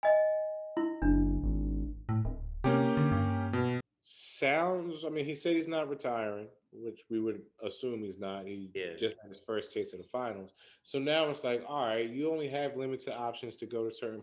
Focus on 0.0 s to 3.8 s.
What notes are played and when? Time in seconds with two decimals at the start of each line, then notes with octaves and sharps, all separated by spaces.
0.03 D#5 G#5
0.77 E4
1.02 F#1 D4
1.43 G#1
2.09 A2
2.25 D1
2.64 C3 A#3 C#4 G4
2.97 D3
3.12 G2
3.53 B2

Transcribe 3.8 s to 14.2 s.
sounds. I mean, he said he's not retiring, which we would assume he's not. He Yeah. just had his first taste of the finals. So now it's like, all right, you only have limited options to go to certain